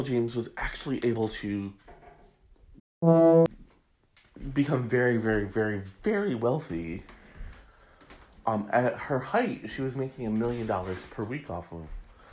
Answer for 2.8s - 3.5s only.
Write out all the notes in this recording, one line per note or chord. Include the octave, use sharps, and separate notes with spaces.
E3